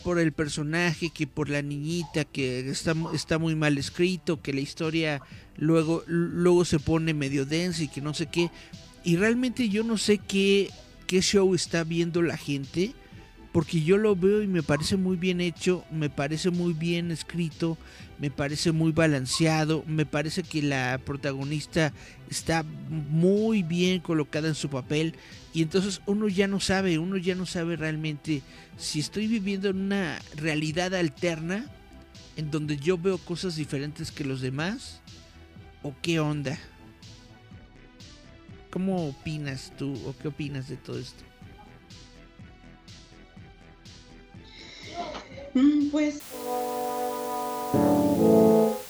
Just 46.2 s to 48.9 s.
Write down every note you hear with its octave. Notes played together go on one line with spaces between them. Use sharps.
D3 B3
F#2 A2 C#3 D4
E3 A3 B3 G#4 C5